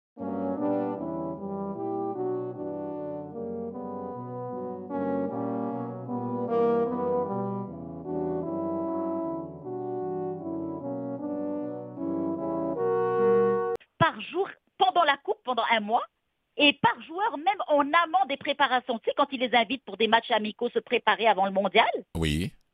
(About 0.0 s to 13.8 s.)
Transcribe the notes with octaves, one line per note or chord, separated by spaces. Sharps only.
G2 F#3 A#3 C#4
A#2 G3 B3 D4
E2 D3 G3 C#4 E4
F#2 E3 G3
A#2 G3 E4 G4
B2 F#3 D4 F#4
G2 E3 G3 D4 F#4
F#2 D3 F#3
F#2 C#3 G3 A#3
F#2 C#3 G3 B3
B2 F#3
G2 F#3
G2 D3 F#3 A#3 C#4
A#2 G3 A#3 C#4
B2 F#3
A#2 G3 B3
G2 E3 G3 A#3
F#2 E3 G3 B3
B2 G3
E2 C#3 E3
E2 C#3 G3 D4 F#4
F#2 E3 G3 C#4 E4
G2 F#3
E2 D3 F#3
B2 G3 D4 F#4
G2 E3 G3
F#2 D3 F#3 C#4 E4
B2 F#3 A#3 C#4
G2 F#3 B3 D4
B2 F#3
F#2 E3 G3 C#4 E4
E2 C#3 G3 C#4 E4
B2 F#3 F#4 A#4
B2 G3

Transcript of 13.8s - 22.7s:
Par jour, pendant la coupe, pendant un mois. Et par joueur, même en amont des préparations. Tu sais, quand ils les invitent pour des matchs amicaux se préparer avant le mondial. Oui